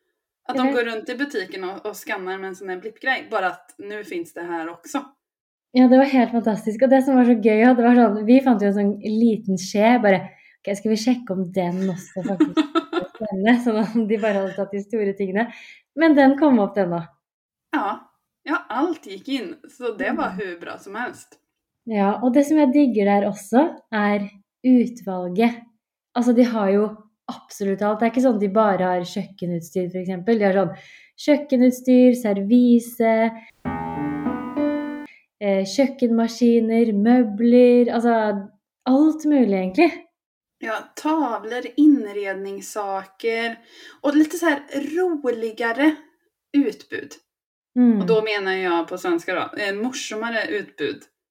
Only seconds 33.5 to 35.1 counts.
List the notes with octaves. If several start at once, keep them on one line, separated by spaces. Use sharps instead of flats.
E2
D3
B3
D4